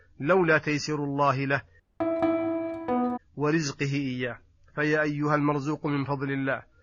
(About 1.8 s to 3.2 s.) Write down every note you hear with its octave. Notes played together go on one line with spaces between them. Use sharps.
E4
E4
B3